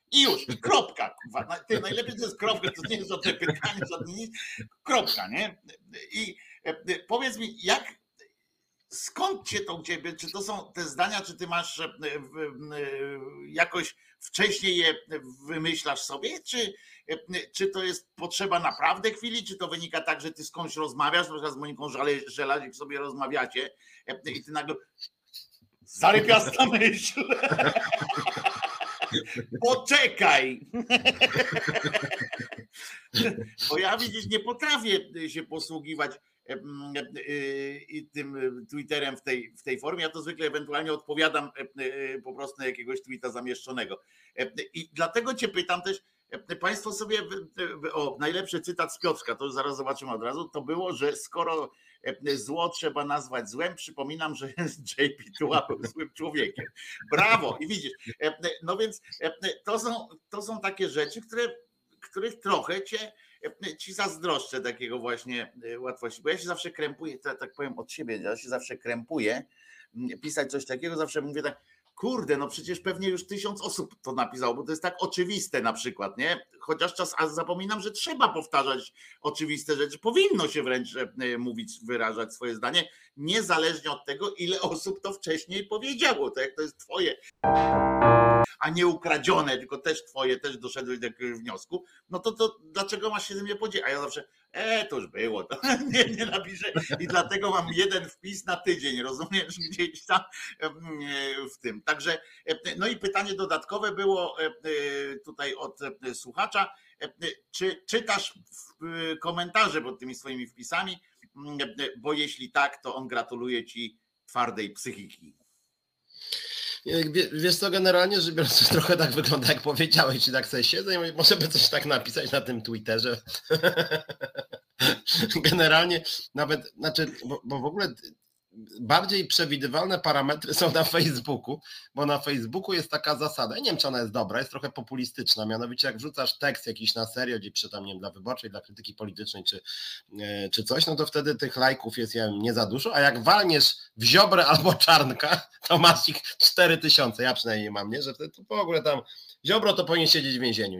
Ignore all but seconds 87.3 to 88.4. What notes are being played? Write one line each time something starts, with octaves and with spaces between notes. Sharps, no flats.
C2 G5
C2
A#2